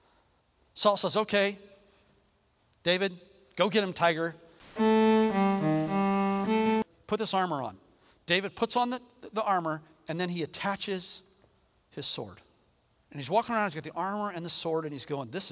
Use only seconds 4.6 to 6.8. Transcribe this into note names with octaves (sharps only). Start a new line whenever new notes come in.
A3
G3
D#3
G3
A3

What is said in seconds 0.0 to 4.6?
Saul says, Okay, David, go get him, tiger.